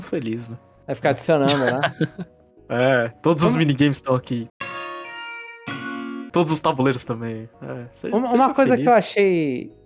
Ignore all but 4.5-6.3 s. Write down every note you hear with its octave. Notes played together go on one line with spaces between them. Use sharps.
D#4 F4 C#5
A#4
A#3 C#4 F4 C#6 F#6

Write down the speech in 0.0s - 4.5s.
feliz, né? Vai ficar adicionando, né? É, todos os minigames estão aqui,